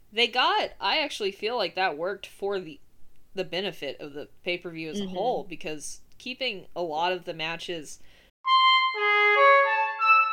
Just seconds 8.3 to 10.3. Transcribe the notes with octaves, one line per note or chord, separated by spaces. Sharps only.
C6
G#4
C#5
A5
E6